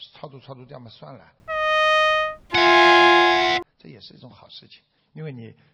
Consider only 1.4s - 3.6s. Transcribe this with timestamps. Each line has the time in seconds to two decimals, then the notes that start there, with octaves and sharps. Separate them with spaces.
1.50 D#5
2.55 F4 E5 F#5 G#5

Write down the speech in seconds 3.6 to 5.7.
这也是一种好事情，因为你